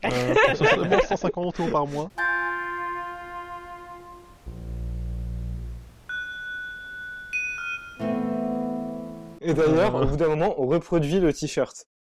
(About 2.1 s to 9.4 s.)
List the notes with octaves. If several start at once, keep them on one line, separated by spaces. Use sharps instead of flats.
F4 G#5 G6 A6
A#1
F#6
D#7
F6
E3 A3 B3 C4